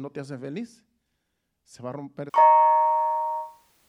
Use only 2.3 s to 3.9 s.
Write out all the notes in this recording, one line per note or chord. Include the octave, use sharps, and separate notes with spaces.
D#5 A#5 C#6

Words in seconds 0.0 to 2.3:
no te hace feliz? Se va a romper